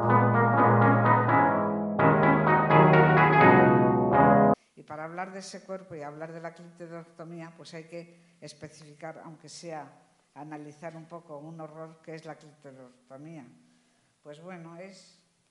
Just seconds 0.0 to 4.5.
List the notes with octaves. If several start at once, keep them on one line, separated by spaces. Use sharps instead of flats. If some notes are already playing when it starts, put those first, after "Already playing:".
Already playing: A#2 G#3
B3
A#3
C#4
A#2 G#3 B3
A#3 C#4
B3 D#4
G#2 E3 G#3 C#4 E4
D#2 D#3 G#3 C#4 E4
C#4 E4
D#4 F#4
D#2 D#3 F#3 E4 G#4
F#4 A#4
F#4
E4 G#4
G#4
C#2 B2 F#3 D#4 F#4
E2 C#3 G#3